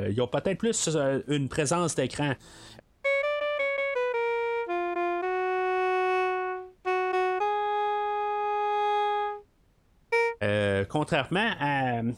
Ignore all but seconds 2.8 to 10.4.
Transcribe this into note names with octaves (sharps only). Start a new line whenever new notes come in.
C#5
D5
D5
C#5
C#5
B4
A#4
F4
F4
F#4
F#4
F#4
G#4
A#4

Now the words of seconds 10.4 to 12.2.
contrairement à